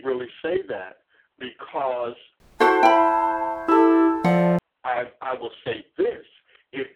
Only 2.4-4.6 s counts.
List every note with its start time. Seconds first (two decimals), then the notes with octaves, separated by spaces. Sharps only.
2.60 E4 F#4 A4 C5 F#5 A5 C#6
2.83 E4 G5 B5
3.68 E4 G4 A4 E6
4.24 F3 D5 F#5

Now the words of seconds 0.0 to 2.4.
really say that because